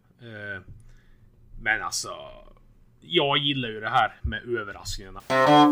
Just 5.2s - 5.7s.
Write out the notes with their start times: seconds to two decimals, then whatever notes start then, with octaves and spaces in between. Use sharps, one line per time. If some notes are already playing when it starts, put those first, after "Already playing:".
5.30 C3
5.47 D3